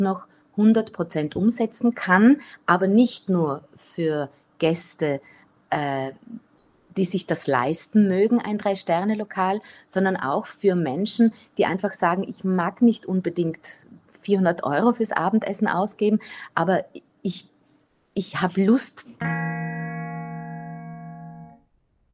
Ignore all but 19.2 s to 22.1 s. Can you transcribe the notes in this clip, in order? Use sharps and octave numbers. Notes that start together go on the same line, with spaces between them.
E3 A#3 C#4